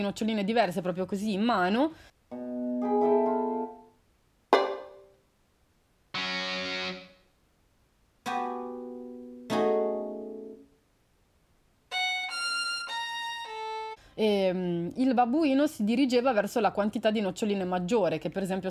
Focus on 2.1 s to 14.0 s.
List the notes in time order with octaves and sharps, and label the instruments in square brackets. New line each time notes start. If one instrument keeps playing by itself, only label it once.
[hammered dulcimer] B2
G#4 G5 B5
E4 A4 G5 A5
F4
[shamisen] G4 C5 D5
[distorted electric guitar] F#3 C#4
[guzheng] B3 F#4 G4 G#5 A5
A3 C#4 D#4 F#4 G#4
[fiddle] F#5
F6
A#5
A4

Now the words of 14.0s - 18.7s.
e mm, il babbuino si dirigeva verso la quantità di noccioline maggiore che per esempio